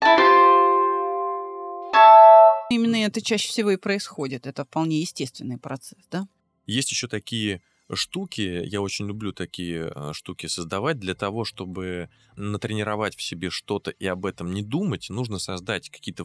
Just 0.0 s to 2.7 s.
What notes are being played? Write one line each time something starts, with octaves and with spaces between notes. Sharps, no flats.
E4 A5
F4 G4 C5
C#5 E5 A5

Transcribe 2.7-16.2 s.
именно это чаще всего и происходит. Это вполне естественный процесс, да? Есть еще такие штуки, я очень люблю такие э, штуки создавать для того, чтобы натренировать в себе что-то и об этом не думать, нужно создать какие-то